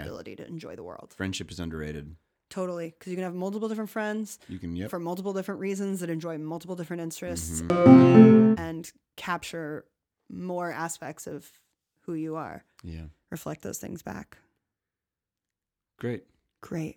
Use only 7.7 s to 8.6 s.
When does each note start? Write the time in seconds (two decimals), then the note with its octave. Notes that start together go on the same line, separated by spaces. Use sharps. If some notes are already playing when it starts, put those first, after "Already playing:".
Already playing: F3
7.86 C3
8.14 A3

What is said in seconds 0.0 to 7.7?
ability to enjoy the world. Friendship is underrated. Totally, because you can have multiple different friends You can yep. for multiple different reasons that enjoy multiple different interests Mm-hmm.